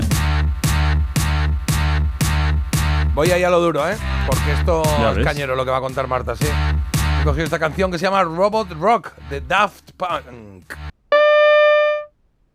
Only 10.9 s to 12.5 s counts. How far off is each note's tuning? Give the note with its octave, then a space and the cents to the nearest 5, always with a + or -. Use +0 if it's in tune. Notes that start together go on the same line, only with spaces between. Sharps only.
D5 +30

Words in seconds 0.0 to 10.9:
Voy ahí a lo duro, ¿eh? Porque esto es cañero lo que va a contar Marta, sí. He cogido esta canción que se llama Robot Rock de Daft Punk.